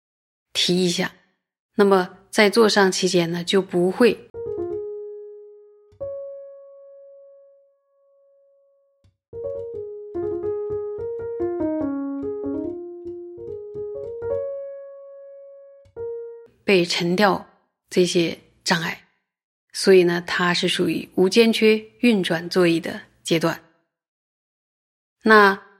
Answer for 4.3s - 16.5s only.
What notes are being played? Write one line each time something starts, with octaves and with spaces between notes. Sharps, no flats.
A#4
G#4
F4
G#4
C#5
A#4
C#5
A#4
G#4
F4
G#4
F4
G#4
G#4
A#4
A#4
F4
D#4
C#4
G#4
C#4
D#4
F4
F4
A#4
G#4
G#4
C#5
A#4
A#4
C#5
A#4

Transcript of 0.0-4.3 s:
提一下，那么在座上期间呢，就不会